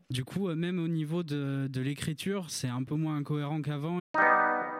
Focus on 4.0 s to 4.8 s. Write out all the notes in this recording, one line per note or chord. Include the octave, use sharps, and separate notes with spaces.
G3 B3 D#4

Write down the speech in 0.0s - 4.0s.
du coup, euh, même au niveau de, de l'écriture, c'est un peu moins incohérent qu'avant.